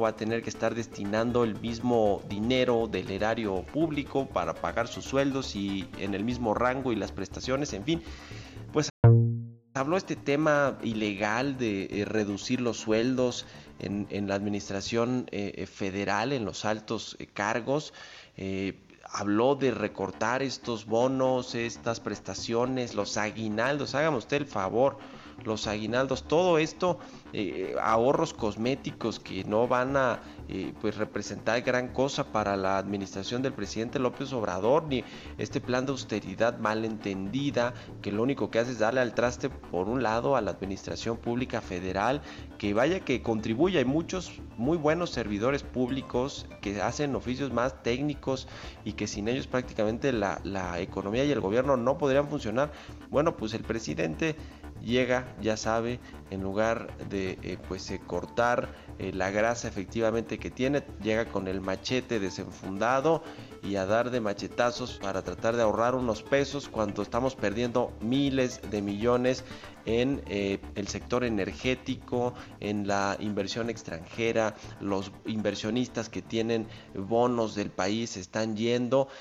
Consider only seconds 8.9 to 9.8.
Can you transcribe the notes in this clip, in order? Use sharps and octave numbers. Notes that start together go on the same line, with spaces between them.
A#2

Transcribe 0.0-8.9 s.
va a tener que estar destinando el mismo dinero del erario público para pagar sus sueldos y en el mismo rango y las prestaciones, en fin pues